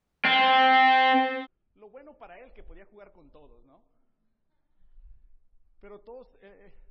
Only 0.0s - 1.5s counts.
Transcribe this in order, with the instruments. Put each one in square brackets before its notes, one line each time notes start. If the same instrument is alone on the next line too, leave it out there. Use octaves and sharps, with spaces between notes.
[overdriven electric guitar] C4